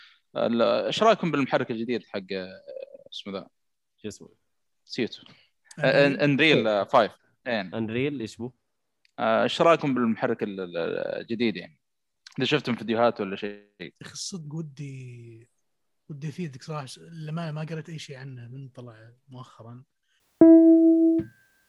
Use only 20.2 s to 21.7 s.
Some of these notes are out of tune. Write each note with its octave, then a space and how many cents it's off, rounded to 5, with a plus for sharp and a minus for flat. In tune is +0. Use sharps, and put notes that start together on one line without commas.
E4 -10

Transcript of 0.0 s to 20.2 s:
ال- إيش رأيكم بالمحرك الجديد حق اسمه ذا؟ شو اسمه؟ سيتو Unreal 5 يعني Unreal إيش بو؟ آه، إيش رأيكم بالمحرك ال- ال- الجديد يعني؟ اذا شفتم فيديوهات ولا شيء يا أخي الصدق ودي ودي أفيدك صراحة لما ما قريت أي شيء عنه من طلع مؤخرا